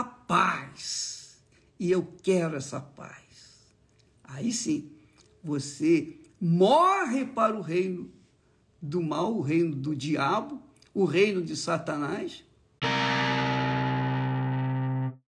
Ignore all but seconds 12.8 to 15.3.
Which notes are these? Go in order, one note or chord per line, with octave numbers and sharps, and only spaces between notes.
C3 A#4